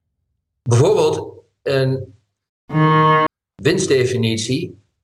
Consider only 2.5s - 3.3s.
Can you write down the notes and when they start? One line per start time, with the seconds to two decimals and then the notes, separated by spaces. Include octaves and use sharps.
2.72 D#3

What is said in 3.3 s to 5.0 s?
winstdefinitie